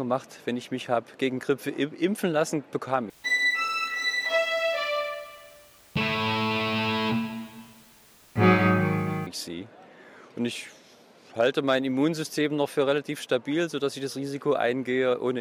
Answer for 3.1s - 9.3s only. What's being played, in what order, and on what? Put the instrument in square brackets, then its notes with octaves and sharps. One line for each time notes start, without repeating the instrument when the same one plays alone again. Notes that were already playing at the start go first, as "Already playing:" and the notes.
[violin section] B6
E6
B6
E5
D5
[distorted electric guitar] A3 E4
[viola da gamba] G#2 F#3 D#4
D#3